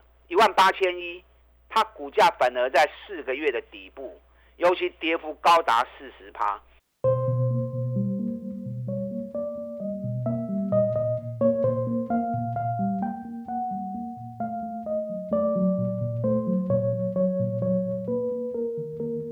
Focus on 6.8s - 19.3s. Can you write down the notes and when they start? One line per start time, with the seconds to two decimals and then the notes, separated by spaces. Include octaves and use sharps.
7.04 B2 C5
7.27 B2
7.51 A#3
7.73 B2
7.96 G3
8.19 A#3
8.42 G3
8.65 B2
8.88 G3 C#5
9.11 A#3
9.34 A#3 D5
9.58 A#3
9.80 G3 D#5
10.03 B2
10.26 A#3 E5
10.49 G3
10.72 A#2 D#5
10.96 A#2 D#5
11.18 A#2
11.41 A#3 C#5
11.64 A#2 C5
11.87 A#3
12.10 A#3 F5
12.33 A#2
12.56 A#2 F5
12.79 G3
13.02 A#3 G5
13.25 A#3
13.48 A#3 F#5
13.71 G3
13.94 A#3
14.17 A#2
14.40 A3 F5
14.63 A3
14.86 A3 D#5
15.10 F#3
15.32 A3 D5
15.55 F#3
15.78 A#2
16.01 A#2
16.24 A3 C5
16.47 F#3
16.70 A#2 C#5
16.93 F#3
17.16 F#3 C#5
17.39 A#2
17.62 F#3 C#5
17.85 A#2
18.08 A#3 B4
18.32 A#3
18.54 A#3 A#4
18.77 D#3
19.00 A#3 A#4